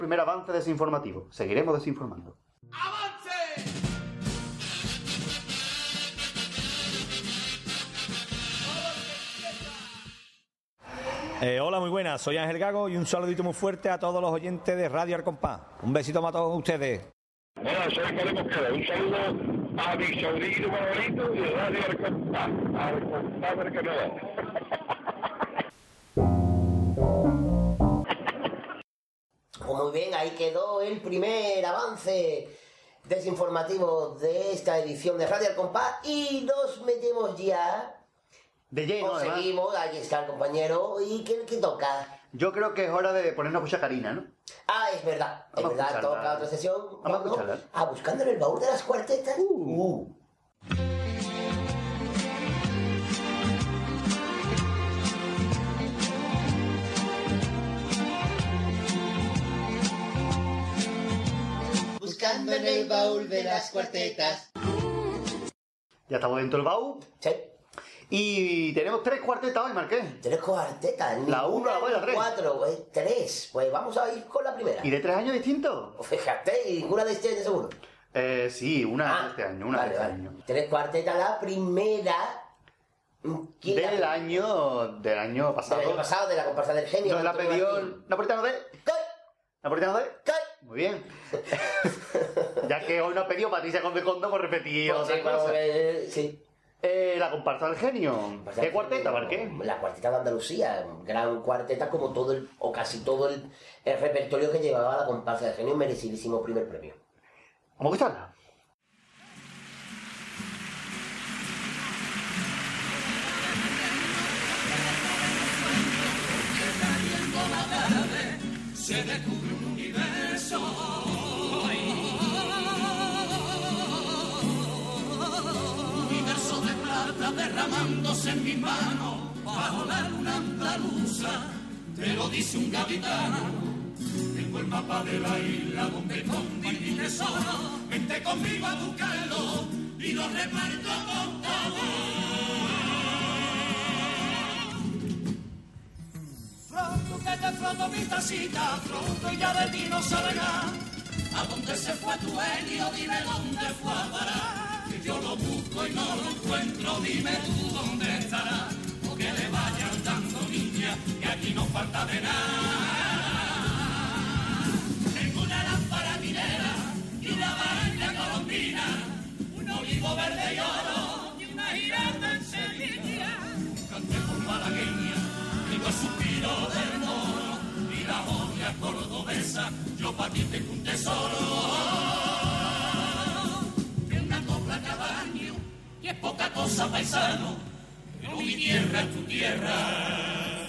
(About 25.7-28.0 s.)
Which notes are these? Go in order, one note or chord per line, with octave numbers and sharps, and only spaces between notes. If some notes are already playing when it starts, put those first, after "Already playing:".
F2 G#2 B2
F1 E2 C3
C#2 C#4 D4
A#1 F3
G1 C#2 B2 D4